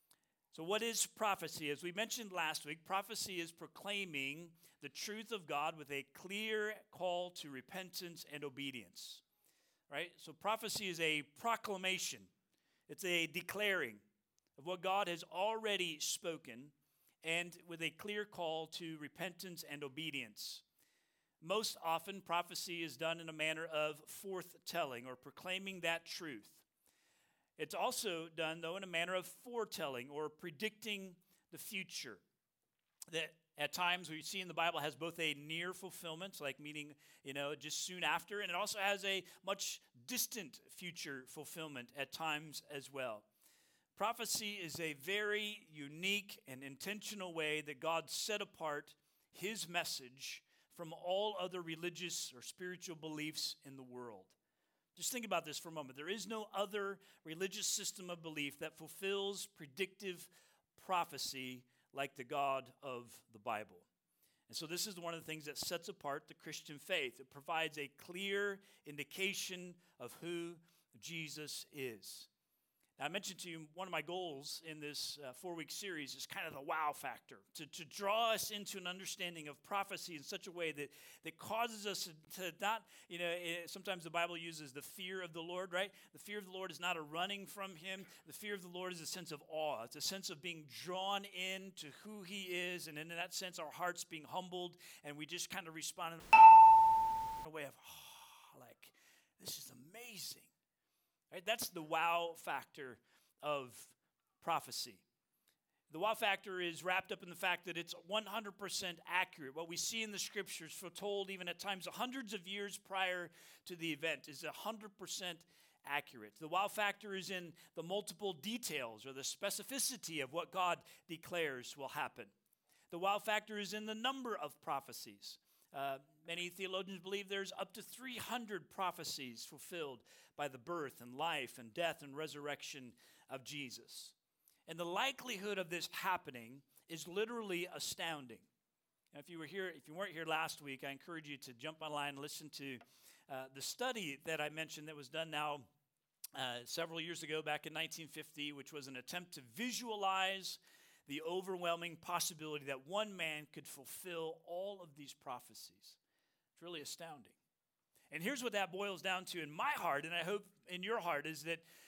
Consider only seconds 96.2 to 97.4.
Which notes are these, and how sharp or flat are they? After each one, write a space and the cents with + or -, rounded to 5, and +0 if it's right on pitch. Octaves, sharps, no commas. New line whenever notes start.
A5 +20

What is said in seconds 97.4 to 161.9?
a way of, oh, like, this is amazing. Right? That's the wow factor of prophecy. The wow factor is wrapped up in the fact that it's 100% accurate. What we see in the scriptures, foretold even at times hundreds of years prior to the event, is 100% accurate. The wow factor is in the multiple details or the specificity of what God declares will happen. The wow factor is in the number of prophecies. Uh, many theologians believe there's up to 300 prophecies fulfilled by the birth and life and death and resurrection of Jesus. And the likelihood of this happening is literally astounding. Now, if you were here, if you weren't here last week, I encourage you to jump online and listen to uh, the study that I mentioned that was done now uh, several years ago, back in 1950, which was an attempt to visualize the overwhelming possibility that one man could fulfill all of these prophecies. It's really astounding. And here's what that boils down to in my heart, and I hope in your heart, is that,